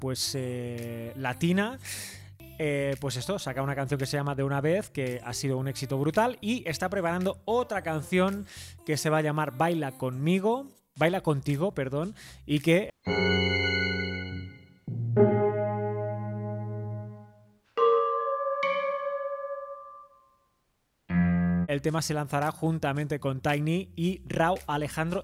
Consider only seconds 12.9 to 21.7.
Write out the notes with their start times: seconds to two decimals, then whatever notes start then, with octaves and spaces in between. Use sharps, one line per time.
13.07 F#2 G4 G#4 C5 F#6 C7 C#7
14.88 A#2
15.16 A2 G#3 G#4
17.77 A#4 C#5 C6 D6
18.63 C#6 C#7 D7
21.10 F2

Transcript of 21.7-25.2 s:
el tema se lanzará juntamente con Tiny y Rao Alejandro